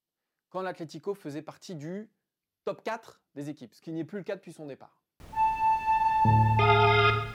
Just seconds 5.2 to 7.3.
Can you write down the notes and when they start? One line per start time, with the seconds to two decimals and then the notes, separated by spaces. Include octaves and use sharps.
5.33 A5
6.25 D2 A2
6.59 G#4 F5 D#6